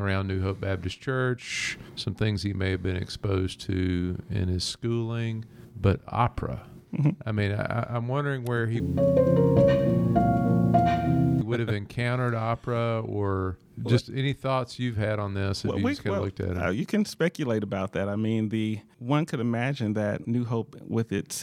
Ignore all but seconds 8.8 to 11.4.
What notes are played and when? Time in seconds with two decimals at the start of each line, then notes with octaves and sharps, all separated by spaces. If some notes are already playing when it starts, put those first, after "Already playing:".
Already playing: F2 C#3 F3
8.97 F2 C#5
9.17 C5
9.26 C#3 F3
9.36 A#4
9.56 C2 C#5
9.86 A#2 F3
10.15 C2 F5
10.44 A#2 F3
10.74 E2 F5
11.04 C3 E3